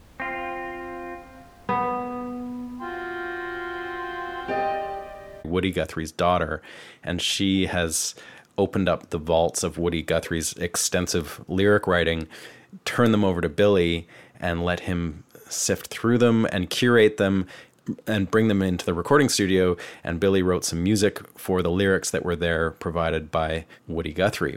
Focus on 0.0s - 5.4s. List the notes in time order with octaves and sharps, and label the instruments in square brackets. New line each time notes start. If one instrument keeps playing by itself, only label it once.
[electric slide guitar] C4 F4
[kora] B3
[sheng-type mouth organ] F4 [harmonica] F#4 G5 C6
[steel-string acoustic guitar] G4 D5 D#5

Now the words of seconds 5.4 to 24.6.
Woody Guthrie's daughter. And she has opened up the vaults of Woody Guthrie's extensive lyric writing, turn them over to Billy, and let him sift through them and curate them and bring them into the recording studio. And Billy wrote some music for the lyrics that were there provided by Woody Guthrie,